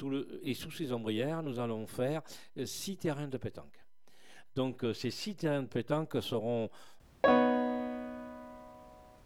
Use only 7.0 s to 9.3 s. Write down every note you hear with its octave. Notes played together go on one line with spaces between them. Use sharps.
B3 D#4 C#5